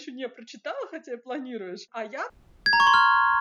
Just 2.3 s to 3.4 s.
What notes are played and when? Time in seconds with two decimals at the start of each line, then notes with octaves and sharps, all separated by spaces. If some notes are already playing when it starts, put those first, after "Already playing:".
2.66 G#6
2.73 A#5
2.80 C#6
2.87 C6
2.94 F6